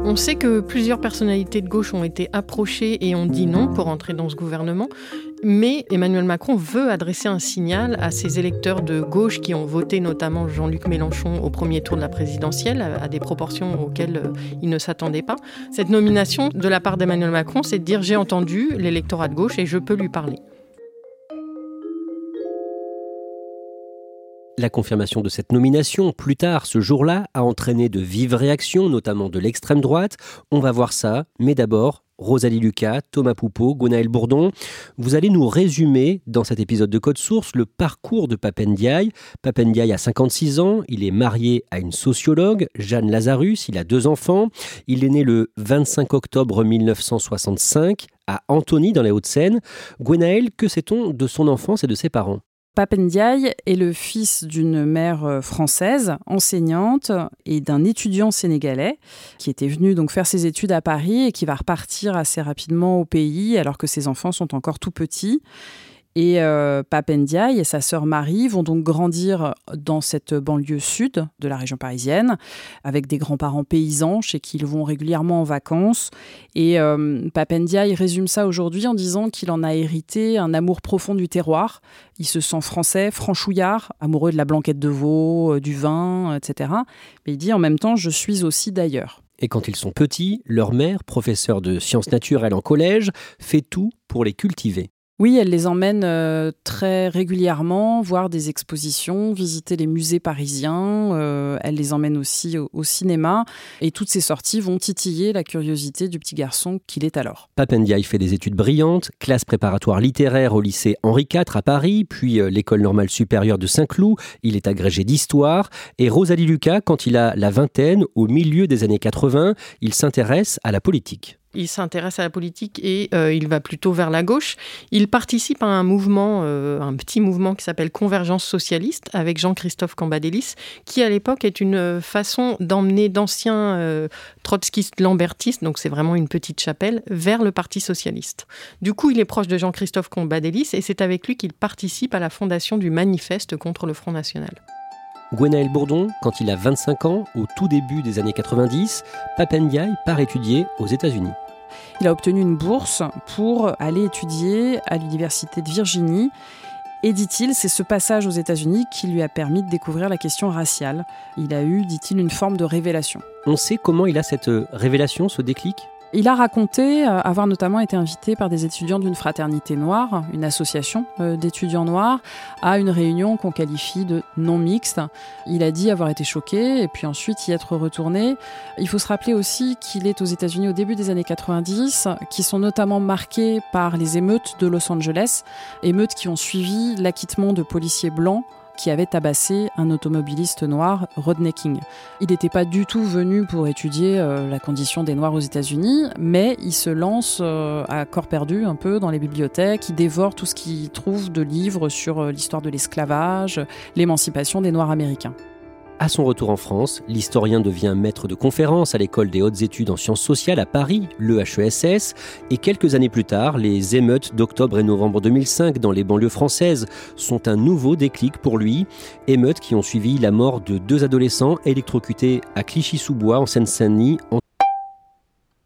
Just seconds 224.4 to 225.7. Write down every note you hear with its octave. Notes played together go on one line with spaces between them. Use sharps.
G5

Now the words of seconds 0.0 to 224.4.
On sait que plusieurs personnalités de gauche ont été approchées et ont dit non pour entrer dans ce gouvernement. Mais Emmanuel Macron veut adresser un signal à ses électeurs de gauche qui ont voté notamment Jean-Luc Mélenchon au premier tour de la présidentielle à des proportions auxquelles euh, il ne s'attendait pas. Cette nomination de la part d'Emmanuel Macron, c'est de dire j'ai entendu l'électorat de gauche et je peux lui parler. La confirmation de cette nomination, plus tard ce jour-là, a entraîné de vives réactions, notamment de l'extrême droite. On va voir ça, mais d'abord, Rosalie Lucas, Thomas Poupeau, Gonaël Bourdon. Vous allez nous résumer dans cet épisode de Code Source le parcours de Papendiaï. Papendiaï a 56 ans, il est marié à une sociologue, Jeanne Lazarus, il a deux enfants. Il est né le 25 octobre 1965 à Antony dans les Hauts-de-Seine. Gwenaël, que sait-on de son enfance et de ses parents? Papendiaï est le fils d'une mère euh, française, enseignante, et d'un étudiant sénégalais qui était venu donc faire ses études à Paris et qui va repartir assez rapidement au pays alors que ses enfants sont encore tout petits. Et euh, Papendiaï et sa sœur Marie vont donc grandir dans cette banlieue sud de la région parisienne, avec des grands-parents paysans chez qui ils vont régulièrement en vacances. Et euh, Papendiaï résume ça aujourd'hui en disant qu'il en a hérité un amour profond du terroir. Il se sent français, franchouillard, amoureux de la blanquette de veau, euh, du vin, etc. Mais il dit en même temps, je suis aussi d'ailleurs. Et quand ils sont petits, leur mère, professeure de sciences naturelles en collège, fait tout pour les cultiver. Oui, elle les emmène euh, très régulièrement voir des expositions, visiter les musées parisiens. Euh, elle les emmène aussi au, cinéma. Et toutes ces sorties vont titiller la curiosité du petit garçon qu'il est alors. Papendiaï fait des études brillantes, classe préparatoire littéraire au lycée Henri IV à Paris, puis euh, l'école normale supérieure de Saint-Cloud. Il est agrégé d'histoire. Et Rosalie Lucas, quand il a la vingtaine, au milieu des années 80, il s'intéresse à la politique il s'intéresse à la politique et euh, il va plutôt vers la gauche. Il participe à un mouvement, euh, un petit mouvement qui s'appelle Convergence socialiste avec Jean-Christophe Cambadélis, qui à l'époque est une façon d'emmener d'anciens euh, trotskistes lambertistes, donc c'est vraiment une petite chapelle, vers le Parti socialiste. Du coup, il est proche de Jean-Christophe Cambadélis et c'est avec lui qu'il participe à la fondation du Manifeste contre le Front National. Gwenaël Bourdon, quand il a 25 ans, au tout début des années 90, Papendiaï part étudier aux États-Unis. Il a obtenu une bourse pour aller étudier à l'université de Virginie. Et dit-il, c'est ce passage aux États-Unis qui lui a permis de découvrir la question raciale. Il a eu, dit-il, une forme de révélation. On sait comment il a cette révélation, ce déclic? Il a raconté euh, avoir notamment été invité par des étudiants d'une fraternité noire, une association euh, d'étudiants noirs, à une réunion qu'on qualifie de non mixte. Il a dit avoir été choqué et puis ensuite y être retourné. Il faut se rappeler aussi qu'il est aux États-Unis au début des années 90, qui sont notamment marquées par les émeutes de Los Angeles, émeutes qui ont suivi l'acquittement de policiers blancs qui avait tabassé un automobiliste noir, Rodney King. Il n'était pas du tout venu pour étudier euh, la condition des Noirs aux États-Unis, mais il se lance euh, à corps perdu un peu dans les bibliothèques, il dévore tout ce qu'il trouve de livres sur euh, l'histoire de l'esclavage, l'émancipation des Noirs américains. À son retour en France, l'historien devient maître de conférence à l'école des hautes études en sciences sociales à Paris, le HESS, et quelques années plus tard, les émeutes d'octobre et novembre 2005 dans les banlieues françaises sont un nouveau déclic pour lui, émeutes qui ont suivi la mort de deux adolescents électrocutés à Clichy-sous-Bois en Seine-Saint-Denis en